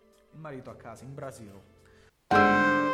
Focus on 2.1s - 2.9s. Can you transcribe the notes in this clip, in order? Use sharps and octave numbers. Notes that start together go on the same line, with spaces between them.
G1 G#2 D3 G3 C5 F#5 E6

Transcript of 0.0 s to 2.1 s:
Il marito a casa, in Brasile.